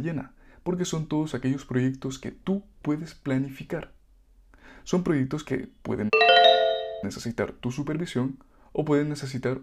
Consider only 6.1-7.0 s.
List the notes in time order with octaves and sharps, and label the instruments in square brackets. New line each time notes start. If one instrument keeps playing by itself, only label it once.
[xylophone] A4
F5
C5
F5
E5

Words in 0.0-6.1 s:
llena? Porque son todos aquellos proyectos que tú puedes planificar. Son proyectos que pueden